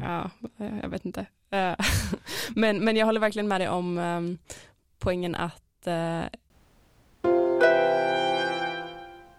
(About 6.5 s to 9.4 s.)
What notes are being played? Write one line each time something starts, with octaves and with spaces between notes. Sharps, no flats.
C3 F4
E3 B4 E5 G5